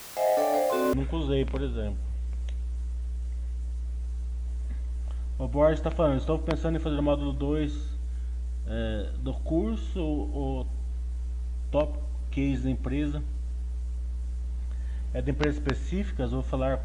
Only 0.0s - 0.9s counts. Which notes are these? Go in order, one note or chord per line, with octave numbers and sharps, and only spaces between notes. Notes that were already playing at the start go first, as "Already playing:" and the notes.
C5 D#5 E5 F#5 G#5
D4 A4 C#5 D5 F5 G5
C5
C4 F#4 A4 D5 C6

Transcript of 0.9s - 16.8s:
nunca usei, por exemplo. O Borges está falando, estou pensando em fazer o módulo 2 é, do curso, o top case da empresa. É de empresas específicas, vou falar